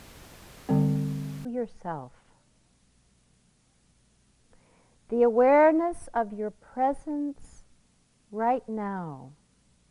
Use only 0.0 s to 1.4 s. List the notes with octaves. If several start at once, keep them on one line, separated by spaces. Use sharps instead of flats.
D3 G3 C4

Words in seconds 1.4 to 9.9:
yourself. The awareness of your presence right now